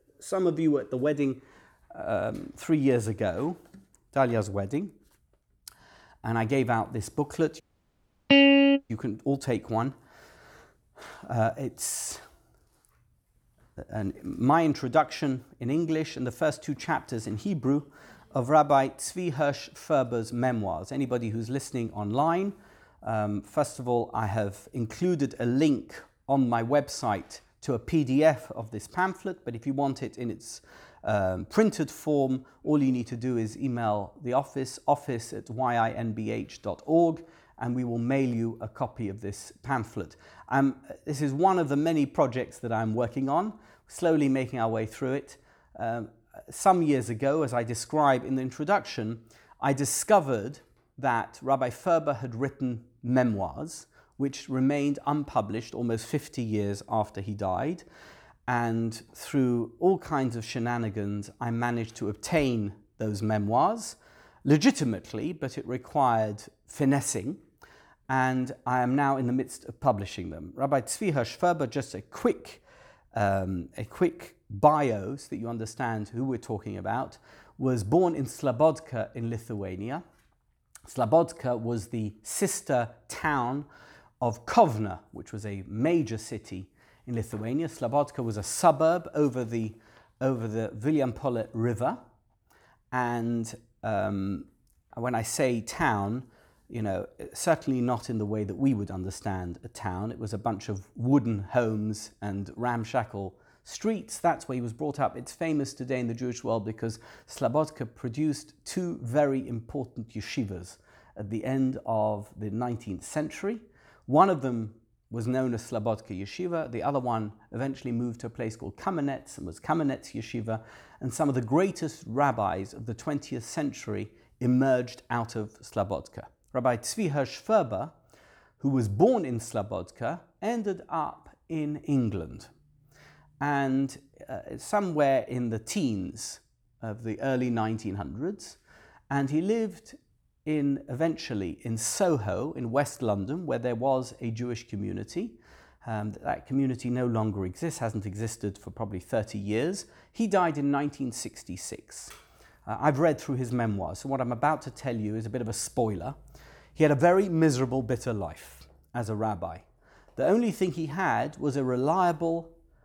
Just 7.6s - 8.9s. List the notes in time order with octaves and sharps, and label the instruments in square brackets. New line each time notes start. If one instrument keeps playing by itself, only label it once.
[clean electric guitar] C#4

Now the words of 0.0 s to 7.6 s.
some of you were at the wedding um, three years ago, Dalia's wedding, and I gave out this booklet.